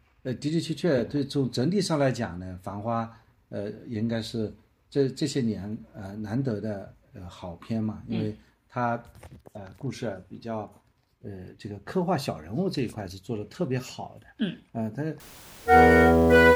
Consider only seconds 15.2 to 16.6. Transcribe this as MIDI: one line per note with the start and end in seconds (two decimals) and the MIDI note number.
15.68 16.50 40
15.68 16.08 70
15.68 16.08 78
16.30 16.52 71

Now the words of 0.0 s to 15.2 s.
呃的的确确对从整体上来讲呢，《繁花》呃应该是这这些年呃难得的呃好片嘛，因为它呃故事比较呃这个刻画小人物这一块是做的特别好的，嗯，啊，它